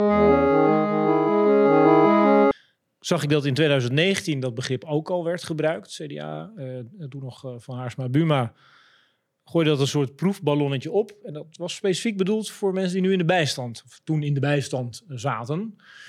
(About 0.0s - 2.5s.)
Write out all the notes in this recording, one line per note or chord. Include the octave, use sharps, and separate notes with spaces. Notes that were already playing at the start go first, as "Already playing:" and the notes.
Already playing: G#3
E2 G#4
C#4
D#3
G#3
D#3
E4
G#3
C#4
D#3
E4
G#3
C#4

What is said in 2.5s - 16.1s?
Zag ik dat in 2019 dat begrip ook al werd gebruikt. CDA, eh, toen nog eh, van Haarsma Buma, gooide dat een soort proefballonnetje op. En dat was specifiek bedoeld voor mensen die nu in de bijstand, of toen in de bijstand eh, zaten.